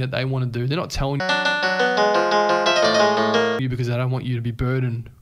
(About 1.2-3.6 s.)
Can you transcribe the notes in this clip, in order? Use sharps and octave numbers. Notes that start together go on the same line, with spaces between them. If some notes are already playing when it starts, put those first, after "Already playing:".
Already playing: F#3
D4
D4
F#3
B3
G#3
F3
G#3
F3
F3 E5
D#5
A2 D5
D#5
G#3
A2
A#3